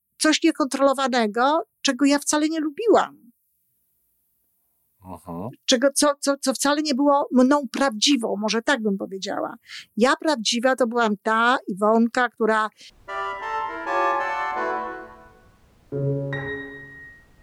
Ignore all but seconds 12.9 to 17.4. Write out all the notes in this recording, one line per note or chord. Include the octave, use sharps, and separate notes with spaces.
G4 D5 E5 B5 F6
A4 A5 A#5 C6
E4 A#4
F4 G4 C#5 G#5 A5
D5 F#5 A5 C6 E6
A3 E4 F#4 B4
C#3
A#6